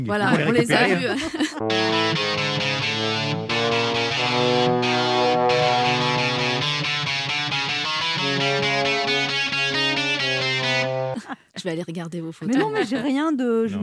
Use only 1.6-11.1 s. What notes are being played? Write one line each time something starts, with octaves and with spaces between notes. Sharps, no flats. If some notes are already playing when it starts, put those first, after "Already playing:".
Already playing: A2
F#3
E3
G#2 D#3
D3
C#3
A2 D3
A#2 D3
C#3
C#3
C#3
B2 D3
D#3
D3
D3
C#3
D3
D3
C#3
C#3
D3
D3
C#3
D3
C#3
D3
D#3
E3
C#3 F#3
G3
G#3
A3
B3
C#4
C#3 C#4
D#4
D4
C3 C#4
C4
B3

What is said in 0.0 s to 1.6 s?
Voilà, on les a vus.